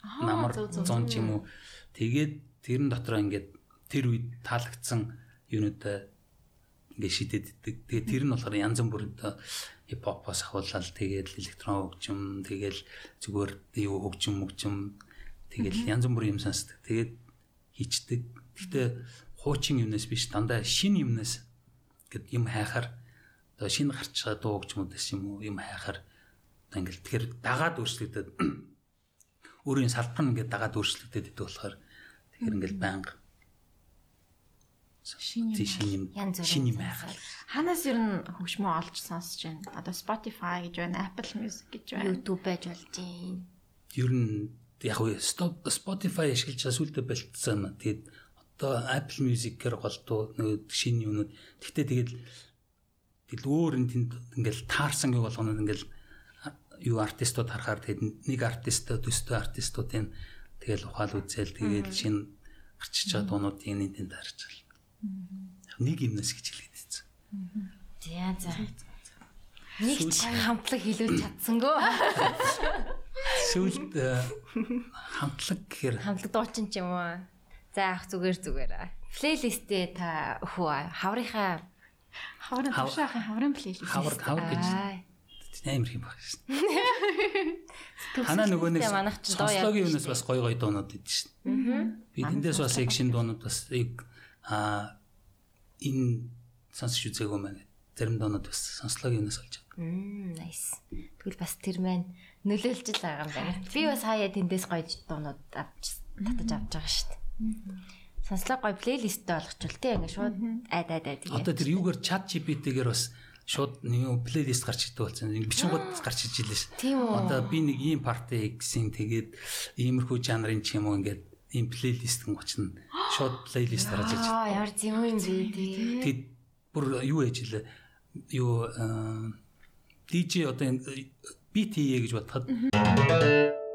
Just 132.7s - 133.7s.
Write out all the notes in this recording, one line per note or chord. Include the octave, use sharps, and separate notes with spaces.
G#2
F#2
C#3
E3
D3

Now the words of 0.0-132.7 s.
намар зөв, зөв, зон ч юм уу. Тэгээд тэрэн дотроо ингээд тэр үед таалагдсан юунуудаа ингээд шидэд иддэг. Тэгээд тэр нь болохоор янз бүрийн хипхопоос ахуулаад тэгээд электрон хөгжим, тэгээд зүгээр юу хөгжим хөгжим тэгээд янз бүрийн юм сонсдог. Тэгээд хийчдэг. Гэхдээ хуучин юмнаас биш дандаа шин юмнаас гэд юм хайхаар одоо шинэ гарч байгаа дуу хөгжмүүдээс юм уу юм хайхаар одоо ингээл тэгэхээр дагаад өөрчлөгдөд өөрийн салбар нь ингээд дагаад өөрчлөгдөд идэг болохоор тэгэхээр ингээл байнга Шин юм. тий шин юм хайхаар Ханаас ер нь хөгжмөө олж сонсож байна. Одоо Spotify гэж байна, Apple Music гэж байна. YouTube байж болж юм. ер нь яг уу Stop- Spotify ашиглаж байгаа сүлдө болцсон. Тэгээд одоо Apple Music-ээр голдуу нөгөө шинэ юмнууд. Гэхдээ тэгээд тэгэл өөр энэ тэнд ингээл таарсан гэх болгоно ингээл юу артистууд харахаар тэгээд нэг артистууд төстэй артистуудын тэгэл ухаал үзэл тэгээд шинэ гарчиж байгаа дуунуудын энэ тэнд харж байна. Нэг юмнаас гэж хэлээд байсан. За за. Нэг ч хамтлаг хэлүүлж чадсангүй. Сүүлд э, хамтлаг гэхээр Хамтлаг дуучин ч юм уу. За ах зүгээр зүгээр. Плейлистээ та өхөө хаврынхаа Хаврын Хав- тушаахын хаврын плейлист. хавар хавар гэж амар юм баг шин. Ханаа нөгөө нэг ярьж юмнаас бас гой гой дуунууд идэв шин. Би тэндээс бас экшн дуунууд бас а энэ сонсч үзээгүй маань. Зарим дуунууд бас сонслогийн юмнаас олж байгаа. Мм, nice. Тэгвэл бас тэр маань нөлөөлж л байгаа юм байна. Би бас хаяа тэндээс гоё дуунууд авч татаж авч байгаа шүү дээ. Сонслог гоё плейлисттэй болгочвол тий ингээ шууд айд айд айд. Одоо тэр юугаар чат GPT-гээр бас шууд нэг плейлист гарч ирдэг болсон. Нэг бичгүүд гарч иж илээ ш. Одоо би нэг ийм парти гэсэн тэгээд иймэрхүү жанрын ч юм уу ингээд ийм плейлист гэн очно. Шууд плейлист гарч ирж Аа, ямар зэм юм бэ тий. Тэгэд бүр юу ээж илээ юу DJ одоо энэ бит хийе гэж бодоход